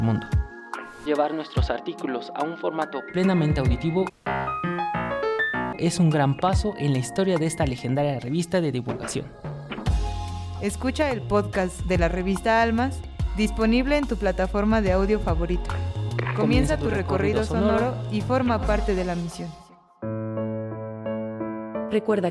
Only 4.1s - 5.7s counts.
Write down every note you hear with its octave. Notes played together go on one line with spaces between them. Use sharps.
C2
D#6
F3
G#5
A#1
C#5
A4
A6
B1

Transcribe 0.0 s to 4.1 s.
mundo. Llevar nuestros artículos a un formato plenamente auditivo